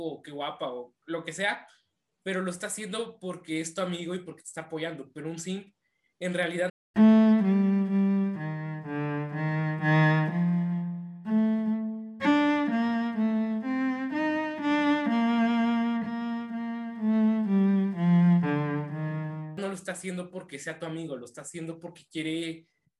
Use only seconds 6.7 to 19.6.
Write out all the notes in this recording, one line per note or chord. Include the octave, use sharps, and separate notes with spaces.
A3
G3
G3
D#3
D3
D#3
D#3
F3
A3
D4
A#3
A3
C4
D#4
D4
A#3
A#3
A#3
A3
G3
F3
D3
D#3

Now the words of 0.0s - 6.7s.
o qué guapa o lo que sea, pero lo está haciendo porque es tu amigo y porque te está apoyando, pero un simp en realidad